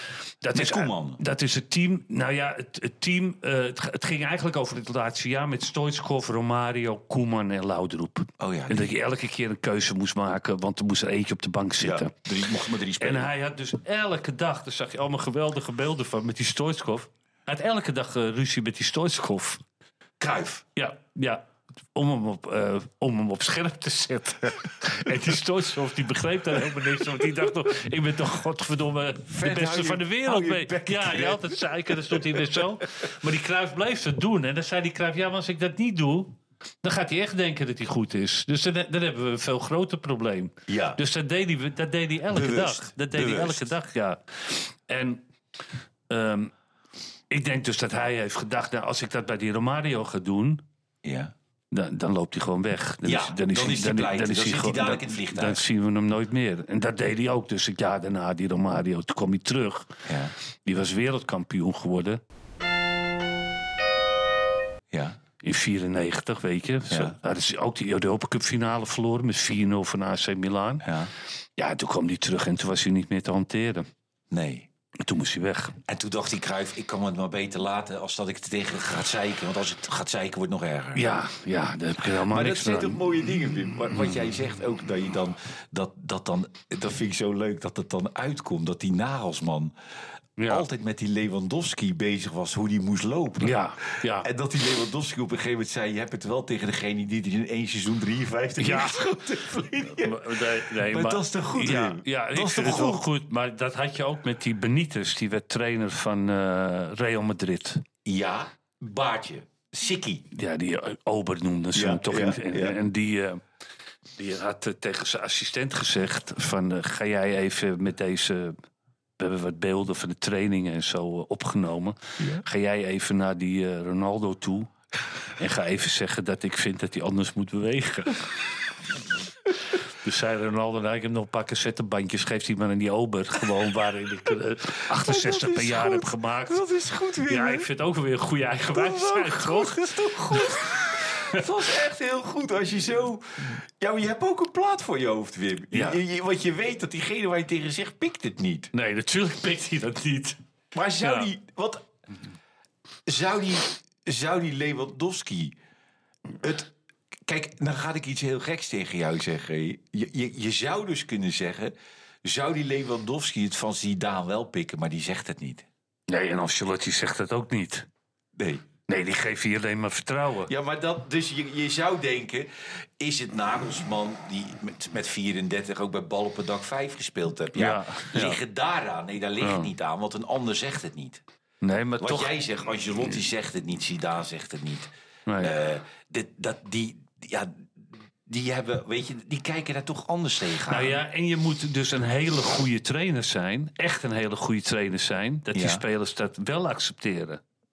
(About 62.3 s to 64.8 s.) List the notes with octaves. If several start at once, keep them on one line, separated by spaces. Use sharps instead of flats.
F3 F5 A5
F#5
C5 D#5